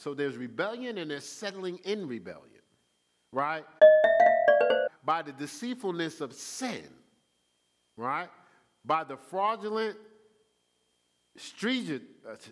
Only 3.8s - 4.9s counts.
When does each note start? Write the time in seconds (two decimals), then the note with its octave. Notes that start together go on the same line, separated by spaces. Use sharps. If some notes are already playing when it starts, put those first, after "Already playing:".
3.82 D#5
4.04 E5
4.20 F5
4.26 E5
4.48 D5
4.61 B4
4.70 C5